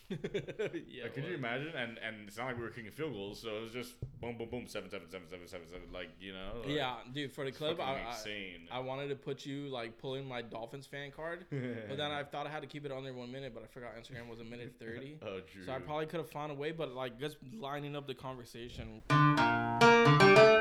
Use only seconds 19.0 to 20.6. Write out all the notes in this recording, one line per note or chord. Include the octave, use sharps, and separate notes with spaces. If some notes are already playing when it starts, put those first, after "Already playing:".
D3
A#2
A#3
D3
G3
A3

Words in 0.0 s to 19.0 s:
yeah. Like, could you imagine? And and it's not like we were kicking field goals, so it was just boom, boom, boom, seven, seven, seven, seven, seven, seven. Like you know. Like, Yeah, dude. For the club, I, I insane. I wanted to put you like pulling my Dolphins fan card, but then I thought I had to keep it under one minute, but I forgot Instagram was a minute thirty. Oh, true. So I probably could have found a way, but like just lining up the conversation